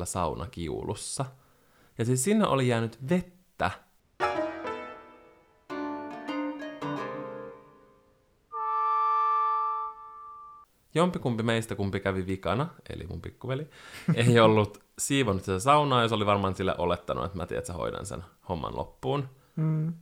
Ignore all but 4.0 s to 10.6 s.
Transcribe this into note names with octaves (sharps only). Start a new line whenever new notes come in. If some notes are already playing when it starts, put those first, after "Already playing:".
F#4 A#4 D5 F5 G#5 E6
D#4 E4
B3 A4
G#2 A3 D4 F4 F#4
A3 A#3
D4 D#4 C5 A#5
C#5 D#5
F2 D3 G3 B4 A#5
C3 G#3 G4 A4 A#4 C5
A4 D6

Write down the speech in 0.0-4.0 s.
saunakiulussa. Ja siis sinne oli jäänyt vettä.